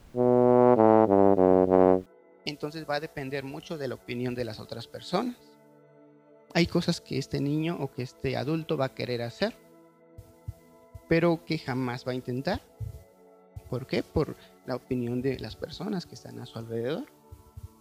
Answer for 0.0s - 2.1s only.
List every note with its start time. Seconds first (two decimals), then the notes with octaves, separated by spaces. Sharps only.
0.17 B2
0.77 A2
1.08 G2
1.37 F#2
1.67 F#2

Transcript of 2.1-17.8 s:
entonces va a depender mucho de la opinión de las otras personas. Hay cosas que este niño o que este adulto va a querer hacer, pero que jamás va a intentar ¿Por qué? Por la opinión de las personas que están a su alrededor.